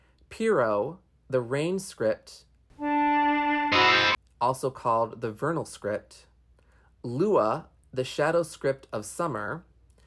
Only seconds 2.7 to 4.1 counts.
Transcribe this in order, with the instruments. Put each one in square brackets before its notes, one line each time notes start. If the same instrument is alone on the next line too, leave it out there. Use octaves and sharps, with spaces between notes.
[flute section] D4 A5
[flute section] F#4 B5 E6 [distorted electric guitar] C5 D#5
[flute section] G6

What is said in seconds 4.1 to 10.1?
also called the vernal script, Lua, the shadow script of summer,